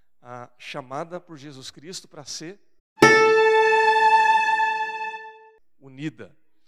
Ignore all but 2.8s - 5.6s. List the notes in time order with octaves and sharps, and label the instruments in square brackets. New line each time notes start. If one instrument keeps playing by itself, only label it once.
[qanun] A4 [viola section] A5